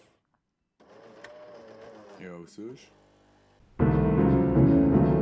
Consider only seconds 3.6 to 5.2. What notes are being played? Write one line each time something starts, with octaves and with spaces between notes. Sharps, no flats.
C2 C3 D#3 A3
C#2 C3 F#3 C4
E2 C3 E3 A3 C#4
C#2 C3 D#3 F#3 A3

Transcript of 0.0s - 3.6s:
Ja, und sonst?